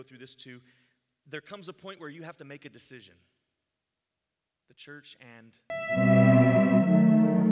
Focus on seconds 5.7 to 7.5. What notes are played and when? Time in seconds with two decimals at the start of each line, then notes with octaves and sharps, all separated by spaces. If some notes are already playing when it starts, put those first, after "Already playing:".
Already playing: E5
5.93 B2 G3 C4
6.85 D#3 F#3 A3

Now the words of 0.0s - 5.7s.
through this too there comes a point where you have to make a decision. The church and